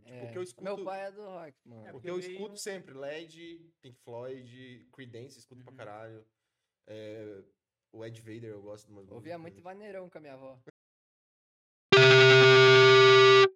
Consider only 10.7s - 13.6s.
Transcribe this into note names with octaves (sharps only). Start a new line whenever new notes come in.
G4 E5